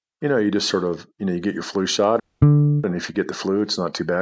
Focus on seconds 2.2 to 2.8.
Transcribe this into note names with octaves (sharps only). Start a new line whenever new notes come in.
D3